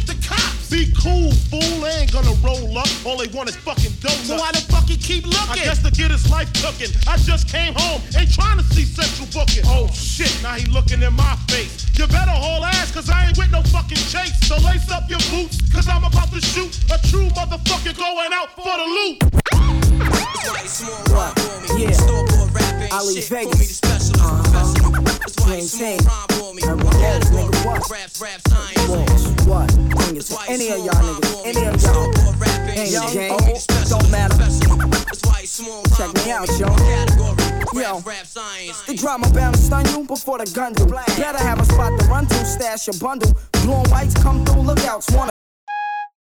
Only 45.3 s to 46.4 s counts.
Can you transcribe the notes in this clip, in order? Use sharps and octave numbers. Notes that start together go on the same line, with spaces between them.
G#5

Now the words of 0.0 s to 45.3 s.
the cops. Be cool, fool. They ain't gonna roll up. All they want is fucking donuts. So why the fuck he keep I looking? guess to get his life cooking. I just came home, ain't trying to see Central booking. Oh shit, now he looking in my face. You better haul ass, cause I ain't with no fucking chase. So lace up your boots, cause I'm about to shoot a true motherfucker going out for the loot. What? Yeah. Ali Vegas. Uh-huh. Same thing. Urban Wolves, nigga, what? Wolves, what? Bring it to any of y'all niggas. Any of y'all. Ain't Young, gang. old, Don't matter. Check me out, yo. Yo. The drama bound to stun you before the gun do. Better have a spot to run to, stash your bundle. Blue and whites come through, lookouts want